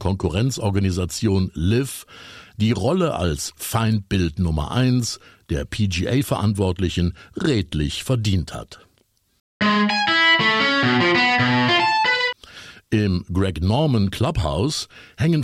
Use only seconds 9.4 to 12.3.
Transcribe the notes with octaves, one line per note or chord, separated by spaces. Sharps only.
G#3
G#5
E4
A3
C#4
B2
F3
B3
B2
F4
A5
B4